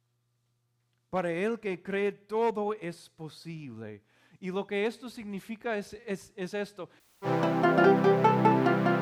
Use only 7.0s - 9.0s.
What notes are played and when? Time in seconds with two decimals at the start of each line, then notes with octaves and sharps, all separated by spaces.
7.22 C3 E3 G3
7.43 E4
7.63 F4
7.78 F4
7.84 G4
8.04 G4
8.24 A4
8.45 A4
8.66 F4
8.86 F4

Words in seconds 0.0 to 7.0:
Para el que cree todo es posible. Y lo que esto significa es, es esto.